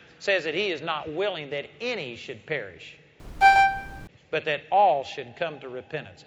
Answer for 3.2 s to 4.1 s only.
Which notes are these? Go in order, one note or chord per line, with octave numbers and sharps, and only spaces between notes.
G5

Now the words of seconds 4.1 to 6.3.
but that all should come to repentance.